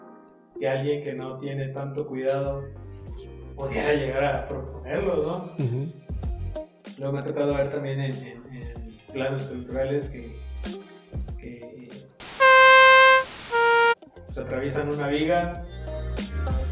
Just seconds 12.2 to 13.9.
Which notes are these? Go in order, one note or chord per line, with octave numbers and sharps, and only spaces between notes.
C5
A#4